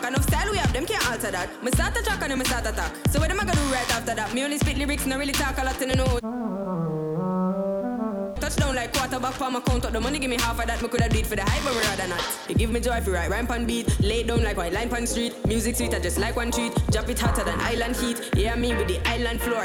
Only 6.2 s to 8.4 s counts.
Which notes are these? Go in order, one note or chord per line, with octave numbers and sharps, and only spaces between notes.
A3
B3
A3
F#3
G3
F#3
E3
D#3
F#3
G3
B3
A3
G3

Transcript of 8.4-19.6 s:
Touchdown like quarterback my count up. The money give me half of that. Me coulda do it for the hype, but rather not. You give me joy if you write rhyme pan beat. Lay down like white line pan street. Music sweet, I just like one treat. Drop it hotter than island heat. Yeah, me with the island floor.